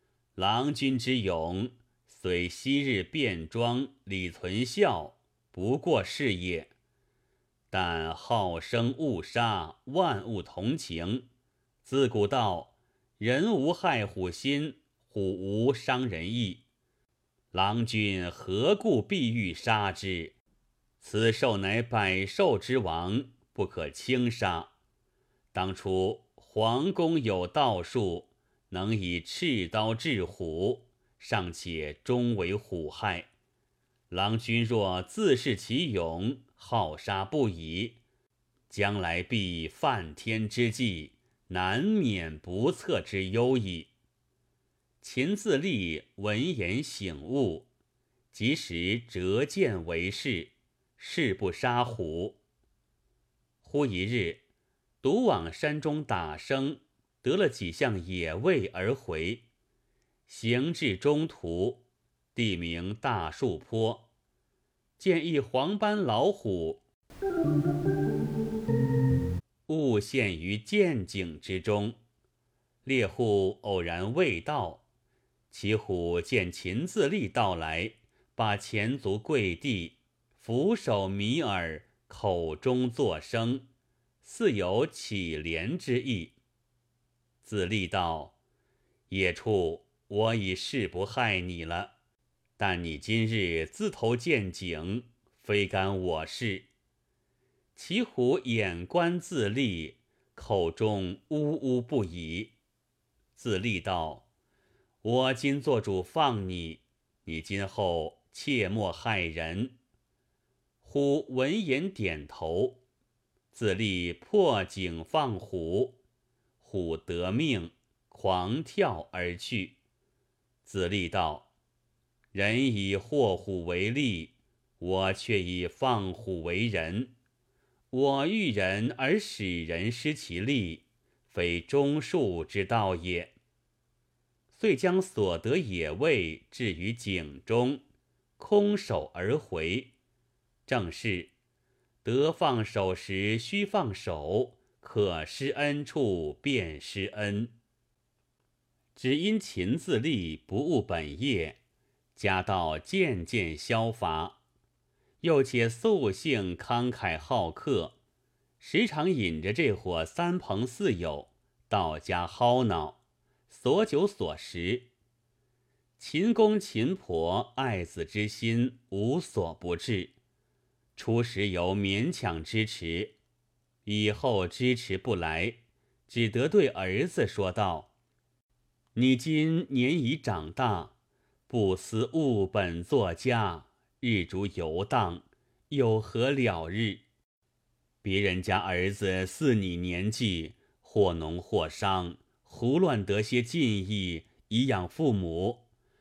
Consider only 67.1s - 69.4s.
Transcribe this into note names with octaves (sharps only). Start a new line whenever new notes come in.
G4
F4
E4
D3 D4
D3 F4
D3 G4
A3
A3
A3
C3 A#4
C3
F2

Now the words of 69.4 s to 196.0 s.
误陷于涧井之中。猎户偶然未到，其虎见秦自立到来，把前足跪地，俯首迷耳。口中作声，似有乞怜之意。自立道：“野畜，我已誓不害你了，但你今日自投陷阱，非干我事。”其虎眼观自立，口中呜呜不已。自立道：“我今做主放你，你今后切莫害人。”虎闻言点头，自立破井放虎，虎得命，狂跳而去。子立道：“人以祸虎为利，我却以放虎为人。我欲人而使人失其利，非忠恕之道也。”遂将所得野味置于井中，空手而回。正是得放手时须放手，可施恩处便施恩。只因勤自立，不务本业，家道渐渐消乏。又且素性慷慨好客，时常引着这伙三朋四友到家薅恼，所酒所食。秦公秦婆爱子之心无所不至，初时犹勉强支持，以后支持不来，只得对儿子说道：“你今年已长大，不思务本作家。”日逐游荡，有何了日？别人家儿子似你年纪，或农或商，胡乱得些进意以养父母；